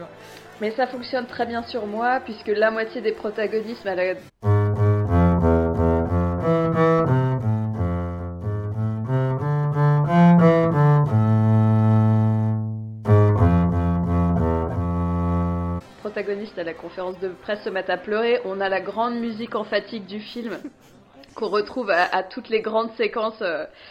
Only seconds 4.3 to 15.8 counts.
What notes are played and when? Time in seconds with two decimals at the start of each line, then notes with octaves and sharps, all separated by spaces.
4.43 G#2
4.77 G#2
5.09 F2
5.42 E2
5.76 E2
6.09 F2
6.42 E3
6.75 E3
7.08 C3
7.41 A2
7.75 F2
8.42 G#2
8.74 A2
9.07 C3
9.40 D3
9.74 D3
10.07 F3
10.41 E3
10.73 D3
11.07 A2
13.06 G#2
13.39 F2
13.72 F2
14.06 F2
14.39 E2
14.72 F2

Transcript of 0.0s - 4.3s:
Hein. Mais ça fonctionne très bien sur moi, puisque la moitié des protagonistes à la,